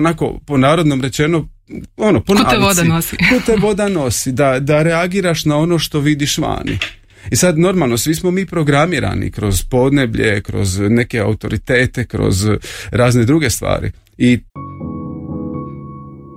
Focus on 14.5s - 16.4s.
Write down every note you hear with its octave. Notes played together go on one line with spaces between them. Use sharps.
F#1 C#6
E2 D#3 G#3 B3
F#1
E2 D#3 G#3 B3
C#2 C#6